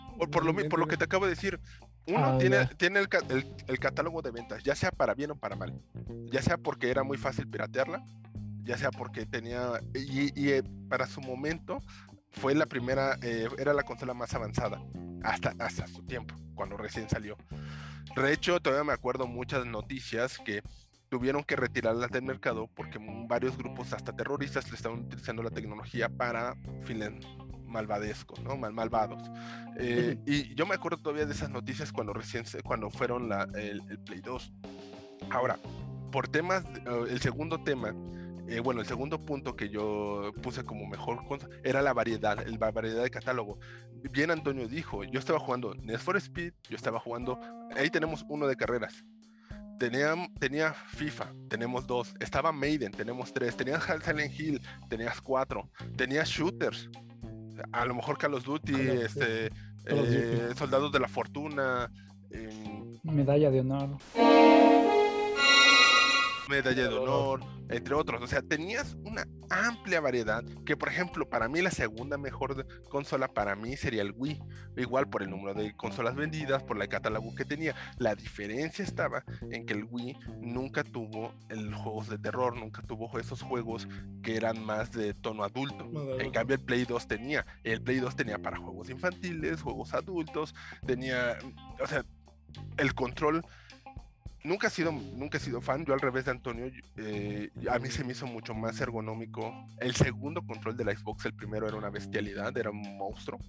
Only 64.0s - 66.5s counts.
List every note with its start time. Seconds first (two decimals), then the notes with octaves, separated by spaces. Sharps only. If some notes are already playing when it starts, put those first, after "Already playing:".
64.18 A#3 C#4 D#4 E5
64.82 G#4
65.38 C#6 D#6 F6 B6